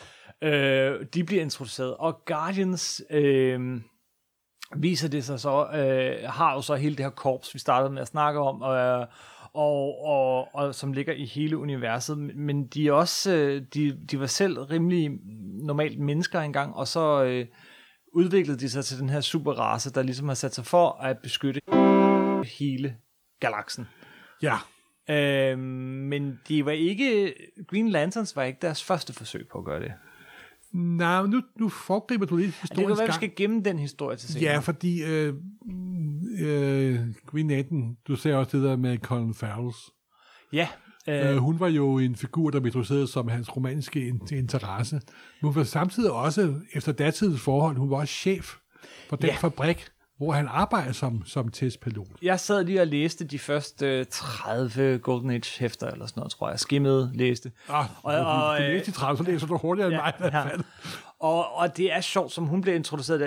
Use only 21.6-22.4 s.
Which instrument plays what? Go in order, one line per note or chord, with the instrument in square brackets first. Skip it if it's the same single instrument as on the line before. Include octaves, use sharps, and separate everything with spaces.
[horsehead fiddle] G3 [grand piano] C4 E4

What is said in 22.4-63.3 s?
hele galaksen. Ja, Øh, men de var ikke, Green Lanterns var ikke deres første forsøg på at gøre det. Nej, nu, nu foregriber du lidt Det kan være, vi skal gemme den historie til senere. Ja, fordi øh, øh, Green Lantern, du ser også det der med Colin Farrells. Ja. Øh, Øh, hun var jo en figur, der introduceret som hans romantiske in- interesse. Men hun var samtidig også, efter datidens forhold, hun var også chef for den Ja. fabrik, hvor han arbejdede som, som testpilot. jeg sad lige og læste de første øh, 30 Golden Age hæfter, eller sådan noget, tror jeg. Skimmede, læste. Ah, og, og, og, du øh, læste de 30, så læser du hurtigere end mig i hvert ja. fald. Og, og det er sjovt, som hun bliver introduceret der.